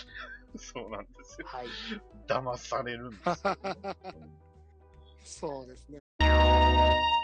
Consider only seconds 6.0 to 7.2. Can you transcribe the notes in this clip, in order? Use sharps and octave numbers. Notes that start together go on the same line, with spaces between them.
D2 B2 D#4 A#5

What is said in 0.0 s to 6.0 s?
そうなんですよ。はい。騙されるんですよ、そうですね。